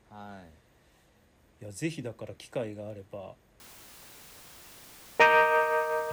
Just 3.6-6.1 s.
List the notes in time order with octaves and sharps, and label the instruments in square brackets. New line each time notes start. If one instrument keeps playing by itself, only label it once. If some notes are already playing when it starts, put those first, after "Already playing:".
[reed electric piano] A#4 D#5 A#5 D6 D#6 G6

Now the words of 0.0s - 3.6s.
はい。えい。やぜひだから機会があれば